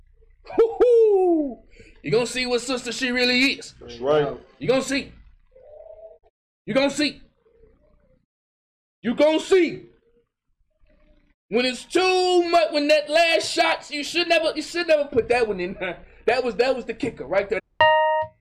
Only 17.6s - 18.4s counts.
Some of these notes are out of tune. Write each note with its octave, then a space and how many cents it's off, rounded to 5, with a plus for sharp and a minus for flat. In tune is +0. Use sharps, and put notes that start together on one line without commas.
D#5 +0 A#5 +0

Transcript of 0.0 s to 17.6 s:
Woo-hoo. You're gonna see what sister she really is. That's right. You're gonna see. You're gonna see. You're gonna see. When it's too much, when that last shot, you should never, you should never put that one in. That was that was the kicker right there.